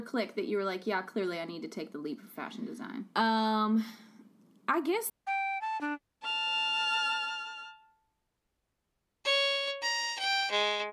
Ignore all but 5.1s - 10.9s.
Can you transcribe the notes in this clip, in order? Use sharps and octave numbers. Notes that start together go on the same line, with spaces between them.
G5
A5
D4
A5 F6
C#5
A#5
G5
G#3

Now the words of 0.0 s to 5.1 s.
click that you were like, yeah, clearly I need to take the leap of fashion design? Um, I guess